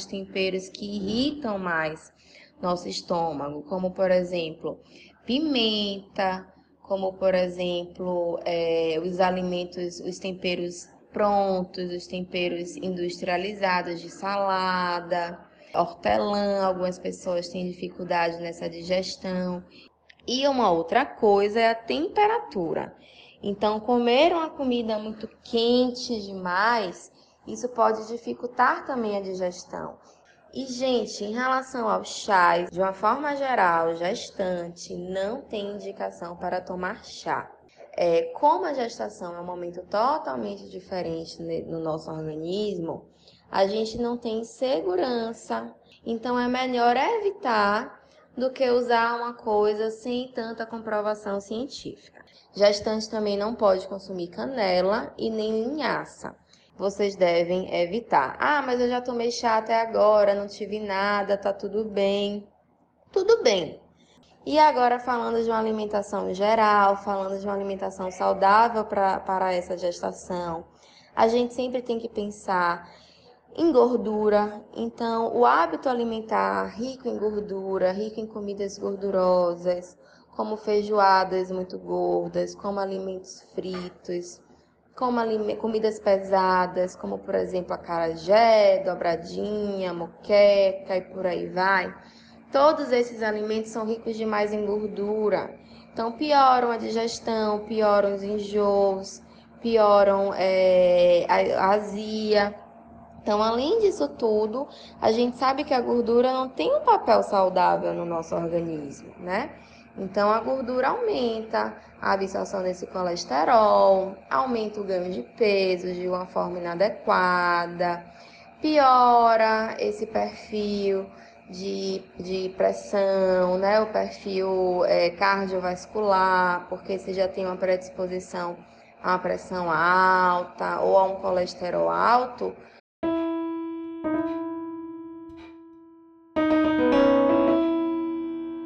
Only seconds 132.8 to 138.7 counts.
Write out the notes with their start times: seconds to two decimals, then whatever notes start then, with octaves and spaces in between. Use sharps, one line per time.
133.03 E4
134.04 D#4
134.14 E4
136.36 D#4
136.50 D#4
136.64 D#4
136.78 B3
136.92 C#4
137.29 E4
137.48 E4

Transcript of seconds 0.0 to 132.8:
temperos que irritam mais nosso estômago, como por exemplo pimenta, como por exemplo é, os alimentos, os temperos prontos, os temperos industrializados de salada hortelã, algumas pessoas têm dificuldade nessa digestão. E uma outra coisa é a temperatura. Então, comer uma comida muito quente demais, isso pode dificultar também a digestão. E, gente, em relação aos chás, de uma forma geral, gestante não tem indicação para tomar chá. É, como a gestação é um momento totalmente diferente no nosso organismo, a gente não tem segurança. Então é melhor evitar do que usar uma coisa sem tanta comprovação científica. Gestante também não pode consumir canela e nem linhaça. Vocês devem evitar. Ah, mas eu já tomei chá até agora, não tive nada, tá tudo bem. Tudo bem. E agora falando de uma alimentação geral, falando de uma alimentação saudável pra, para essa gestação, a gente sempre tem que pensar em gordura. Então, o hábito alimentar rico em gordura, rico em comidas gordurosas, como feijoadas muito gordas, como alimentos fritos, como comidas pesadas, como por exemplo a carajé, dobradinha, moqueca e por aí vai. Todos esses alimentos são ricos demais em gordura. Então pioram a digestão, pioram os enjoos, pioram é, a azia. Então, além disso tudo, a gente sabe que a gordura não tem um papel saudável no nosso organismo, né? Então, a gordura aumenta a absorção desse colesterol, aumenta o ganho de peso de uma forma inadequada, piora esse perfil de, de pressão, né? O perfil é, cardiovascular, porque você já tem uma predisposição a pressão alta ou a um colesterol alto